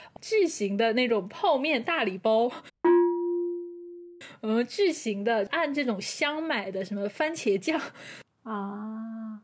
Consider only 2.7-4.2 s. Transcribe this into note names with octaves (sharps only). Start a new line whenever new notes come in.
F4